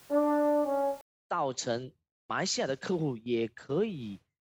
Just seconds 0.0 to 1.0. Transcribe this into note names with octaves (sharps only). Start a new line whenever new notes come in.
D4
C#4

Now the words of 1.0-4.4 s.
造成。马来西亚的客户也可以